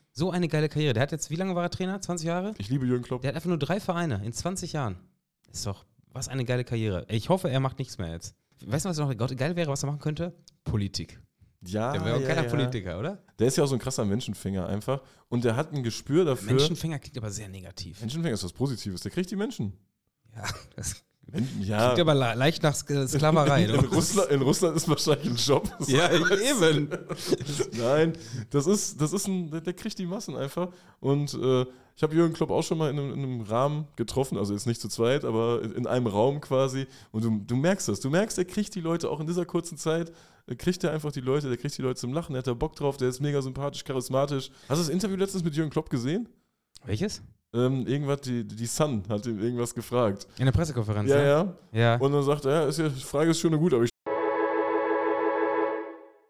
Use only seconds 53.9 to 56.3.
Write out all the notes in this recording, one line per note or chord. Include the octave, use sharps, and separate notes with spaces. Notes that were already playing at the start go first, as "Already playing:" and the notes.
E4 G#4 A4 B4 C#5